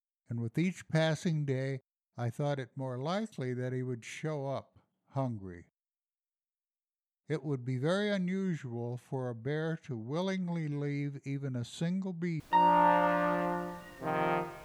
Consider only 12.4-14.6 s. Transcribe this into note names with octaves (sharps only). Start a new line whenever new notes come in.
F3 D4 A#5
C3 D#3 F3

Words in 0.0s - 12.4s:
and with each passing day I thought it more likely that he would show up hungry. It would be very unusual for a bear to willingly leave even a single bee